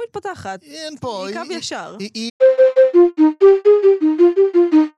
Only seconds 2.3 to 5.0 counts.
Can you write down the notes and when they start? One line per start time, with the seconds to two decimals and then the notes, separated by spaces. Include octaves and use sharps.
2.41 C5
2.58 C5
2.77 C5
2.94 F4
3.18 D#4
3.41 G4
3.65 G#4
3.83 G4
4.01 D#4
4.19 F4
4.36 G4
4.54 F4
4.72 D#4